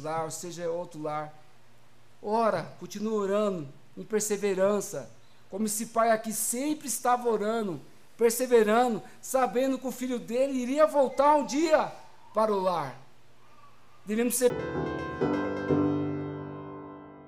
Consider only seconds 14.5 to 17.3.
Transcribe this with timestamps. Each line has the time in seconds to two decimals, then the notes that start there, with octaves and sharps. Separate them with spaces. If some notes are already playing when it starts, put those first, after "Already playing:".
Already playing: E1 D2 C3 E3 A4 B4
14.59 C5
14.75 E1 D2 C3 E3
14.86 C5
14.99 C5
15.21 G1 G2 D3 G3 B3 B4
15.33 C5
15.45 C5
15.57 C5
15.68 G1 G2 D3 G3 B3 C5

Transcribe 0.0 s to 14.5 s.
lar, ou seja, outro lar. Ora, continua orando, em perseverança. Como esse pai aqui sempre estava orando, perseverando, sabendo que o filho dele iria voltar um dia para o lar. Devemos ser